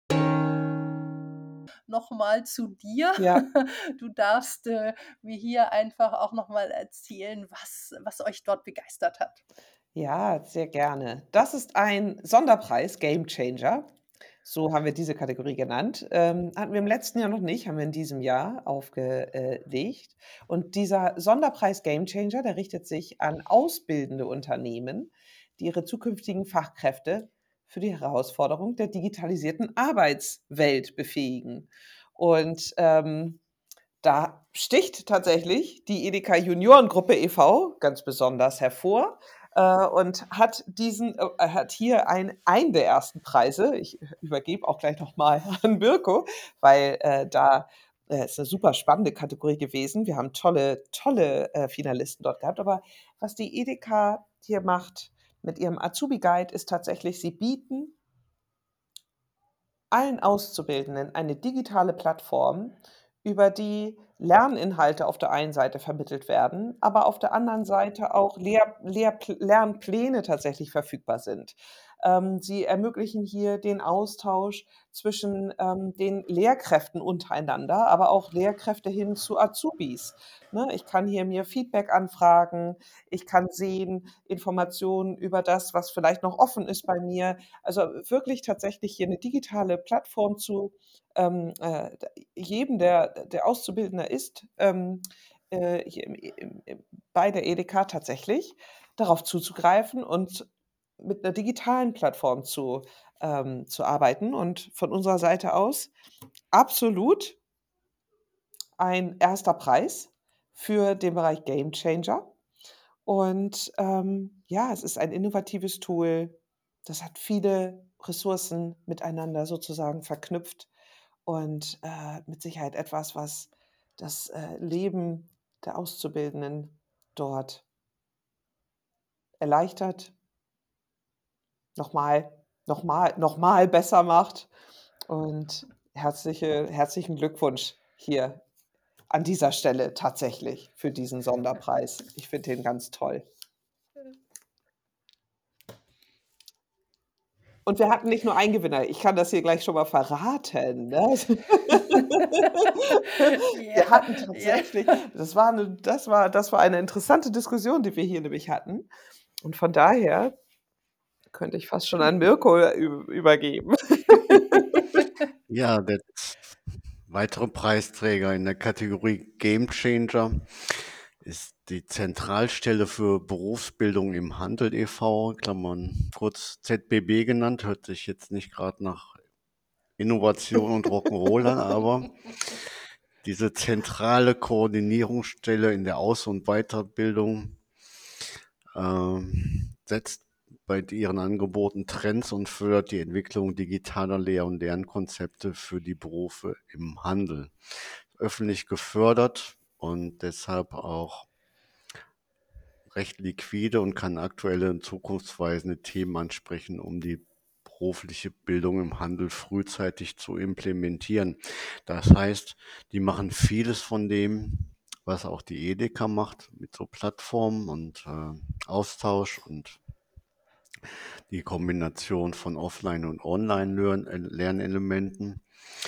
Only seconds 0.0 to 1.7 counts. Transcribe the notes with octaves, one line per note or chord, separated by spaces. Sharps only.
D#3 C#4 C#5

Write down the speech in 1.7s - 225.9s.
nochmal zu dir. Ja. Du darfst äh, mir hier einfach auch nochmal erzählen, was, was euch dort begeistert hat. Ja, sehr gerne. Das ist ein Sonderpreis, Game Changer. So haben wir diese Kategorie genannt. Ähm, hatten wir im letzten Jahr noch nicht, haben wir in diesem Jahr aufgelegt. Und dieser Sonderpreis Game Changer, der richtet sich an ausbildende Unternehmen, die ihre zukünftigen Fachkräfte für die Herausforderung der digitalisierten Arbeitswelt befähigen. Und ähm, da sticht tatsächlich die Edeka Juniorengruppe e.V. ganz besonders hervor äh, und hat diesen, äh, hat hier ein, einen der ersten Preise. Ich übergebe auch gleich nochmal an Mirko, weil äh, da äh, ist eine super spannende Kategorie gewesen. Wir haben tolle, tolle äh, Finalisten dort gehabt. Aber was die Edeka hier macht mit ihrem Azubi Guide ist tatsächlich, sie bieten allen Auszubildenden eine digitale Plattform, über die Lerninhalte auf der einen Seite vermittelt werden, aber auf der anderen Seite auch Lehr Lehr Lernpläne tatsächlich verfügbar sind. Ähm, sie ermöglichen hier den Austausch zwischen ähm, den Lehrkräften untereinander, aber auch Lehrkräfte hin zu Azubis. Ne? Ich kann hier mir Feedback anfragen, ich kann sehen Informationen über das, was vielleicht noch offen ist bei mir. Also wirklich tatsächlich hier eine digitale Plattform zu ähm, äh, jedem, der, der Auszubildender ist, ähm, äh, bei der EDK tatsächlich darauf zuzugreifen und mit einer digitalen Plattform zu, ähm, zu arbeiten. Und von unserer Seite aus absolut ein erster Preis für den Bereich Game Changer. Und ähm, ja, es ist ein innovatives Tool, das hat viele Ressourcen miteinander sozusagen verknüpft und äh, mit Sicherheit etwas, was das äh, Leben der Auszubildenden dort erleichtert, nochmal, nochmal, nochmal besser macht. Und herzliche, herzlichen Glückwunsch hier an dieser Stelle tatsächlich für diesen Sonderpreis. Ich finde den ganz toll. Und wir hatten nicht nur einen Gewinner. Ich kann das hier gleich schon mal verraten. Ne? wir hatten tatsächlich, das war, eine, das, war, das war eine interessante Diskussion, die wir hier nämlich hatten. Und von daher könnte ich fast schon an Mirko übergeben. ja, der weitere Preisträger in der Kategorie Game Changer ist die Zentralstelle für Berufsbildung im Handel e.V., Klammern kurz ZBB genannt, hört sich jetzt nicht gerade nach Innovation und Rock'n'Rollern, aber diese zentrale Koordinierungsstelle in der Aus- und Weiterbildung äh, setzt bei ihren Angeboten Trends und fördert die Entwicklung digitaler Lehr- und Lernkonzepte für die Berufe im Handel. Öffentlich gefördert und deshalb auch recht liquide und kann aktuelle und zukunftsweisende Themen ansprechen, um die berufliche Bildung im Handel frühzeitig zu implementieren. Das heißt, die machen vieles von dem, was auch die Edeka macht, mit so Plattformen und äh, Austausch und die Kombination von Offline- und Online-Lernelementen.